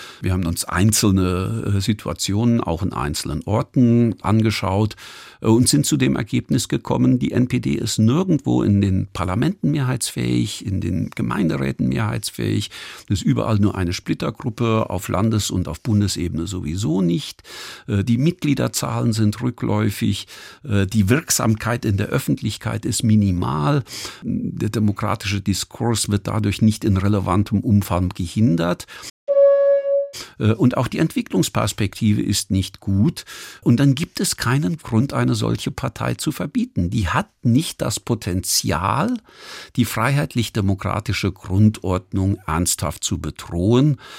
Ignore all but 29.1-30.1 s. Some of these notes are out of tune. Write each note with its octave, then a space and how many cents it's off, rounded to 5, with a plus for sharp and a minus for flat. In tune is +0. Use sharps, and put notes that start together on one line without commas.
C#5 +15